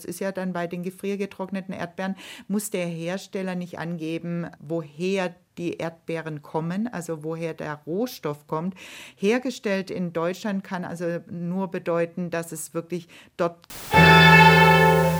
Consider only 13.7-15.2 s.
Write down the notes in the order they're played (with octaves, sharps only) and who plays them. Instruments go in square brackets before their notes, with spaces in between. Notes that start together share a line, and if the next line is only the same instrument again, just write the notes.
[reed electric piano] E2 E3 [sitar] C3 F#3 [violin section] A4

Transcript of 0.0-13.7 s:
ist ja dann bei den gefriergetrockneten Erdbeeren, muss der Hersteller nicht angeben, woher die Erdbeeren kommen, also woher der Rohstoff kommt. Hergestellt in Deutschland kann also nur bedeuten, dass es wirklich dort